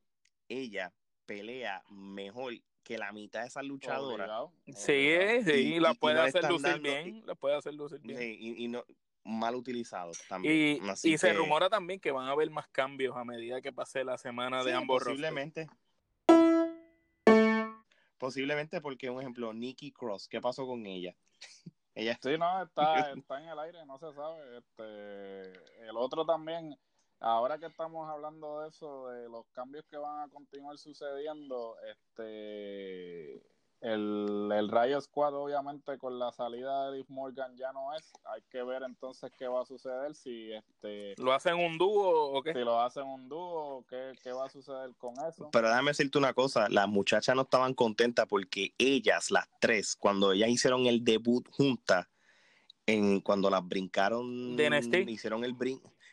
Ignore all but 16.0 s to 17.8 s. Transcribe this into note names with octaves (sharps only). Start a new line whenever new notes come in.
E4
A3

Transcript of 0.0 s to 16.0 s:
Ella pelea mejor que la mitad de esas luchadoras. Sí, sí, la puede hacer lucir bien, la puede hacer lucir bien. y, no mal utilizados también. Y, se rumora también que van a haber más cambios a medida que pase la semana de ambos posiblemente.